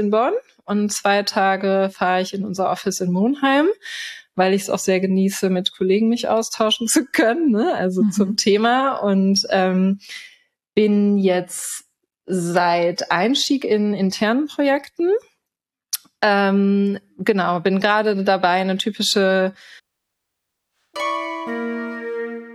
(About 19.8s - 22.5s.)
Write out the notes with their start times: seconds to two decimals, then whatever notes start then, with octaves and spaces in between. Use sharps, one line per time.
20.96 E4 D5 B5 C#6
21.47 A#3 A#4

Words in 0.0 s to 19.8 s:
in Bonn und zwei Tage fahre ich in unser Office in Monheim weil ich es auch sehr genieße, mit Kollegen mich austauschen zu können, ne? also mhm. zum Thema. Und ähm, bin jetzt seit Einstieg in internen Projekten. Ähm, genau, bin gerade dabei, eine typische